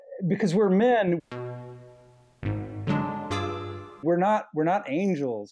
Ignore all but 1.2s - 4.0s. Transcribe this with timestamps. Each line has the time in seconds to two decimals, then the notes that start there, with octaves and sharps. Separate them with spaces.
1.32 B2
2.42 G#1 G#2
2.87 D3 F#3 G#3 D4
3.30 G2 F4 G#4 D6 E6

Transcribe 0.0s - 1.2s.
because we're men.